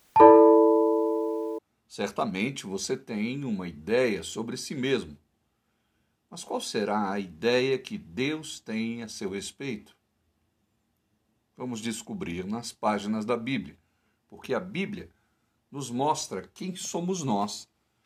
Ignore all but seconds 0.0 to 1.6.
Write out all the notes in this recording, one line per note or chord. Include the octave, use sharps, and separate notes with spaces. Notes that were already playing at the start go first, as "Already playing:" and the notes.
A5
E4 A4 D5 B5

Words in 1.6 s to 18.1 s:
certamente você tem uma ideia sobre si mesmo. Mas qual será a ideia que Deus tem a seu respeito? Vamos descobrir nas páginas da Bíblia, porque a Bíblia nos mostra quem somos nós